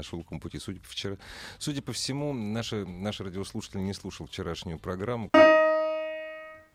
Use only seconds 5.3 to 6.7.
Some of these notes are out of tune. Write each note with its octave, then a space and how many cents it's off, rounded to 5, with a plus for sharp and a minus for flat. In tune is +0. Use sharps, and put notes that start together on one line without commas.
D#4 +15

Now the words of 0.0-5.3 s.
шелковом пути? Судя по, вчера... Судя по всему, наши, наши радиослушатели не слушал вчерашнюю программу,